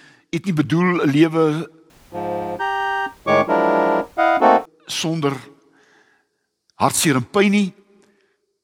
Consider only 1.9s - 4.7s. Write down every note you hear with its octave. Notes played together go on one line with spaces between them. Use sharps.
G#2 F3
G4 A#5 G6
A2 D#3 G#3 C#5 C#6 D6
F3 F#3 G#3 D4 E4 A#4
E4 D#5 F5 F#5
A3 A#3 C4 D#4 F#4 A4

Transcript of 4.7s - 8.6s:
sonder hartseer en pyn nie.